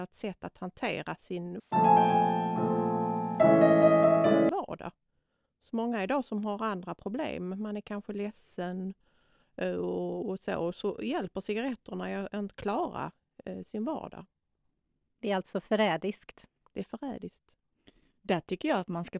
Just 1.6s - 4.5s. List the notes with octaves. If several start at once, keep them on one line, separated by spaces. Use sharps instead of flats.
A#2 F3 A3 C4 A5
G#5
G5
G#5
A#2 F3 A3 C4
A2 E3 G#3 C#4 E5
D#5
D#5
E5
A2 E3 G#3 C#4 D5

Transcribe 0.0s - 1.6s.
ett sätt att hantera sin